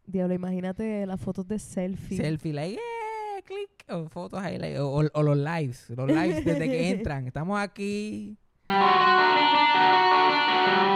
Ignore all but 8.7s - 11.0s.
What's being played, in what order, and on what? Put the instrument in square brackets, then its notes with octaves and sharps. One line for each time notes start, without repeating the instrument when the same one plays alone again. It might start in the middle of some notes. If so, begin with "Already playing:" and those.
Already playing: [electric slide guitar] G3
[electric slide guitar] F#4 [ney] C6
[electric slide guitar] F#4 [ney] C6
[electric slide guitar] D4 [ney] A#5
[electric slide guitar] D4
D4
F#4
F#4
D4
D4
F#4
G3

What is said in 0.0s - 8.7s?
Diablo, imagínate las fotos de selfie. Selfie, like, eh, click, o fotos ahí, like, o, o- o los lives, los lives desde que entran. Estamos aquí.